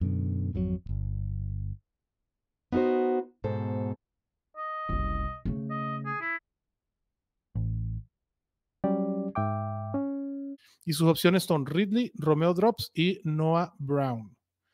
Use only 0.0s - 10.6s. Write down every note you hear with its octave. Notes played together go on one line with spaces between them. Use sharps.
F#2 B2 D3
G#1 F2 D3 F#3
D1 G1
B3 D#4 F4 F#4 C5
G#2 B2 A4 C5
D#5
F#1 C2
C#3 A3
D#5
G#4
E4
A1
F#3 G3 C#4 G4 D5
G#2 E5 G5 D6
C#4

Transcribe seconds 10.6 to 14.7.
Y sus opciones son Ridley, Romeo Drops y Noah Brown.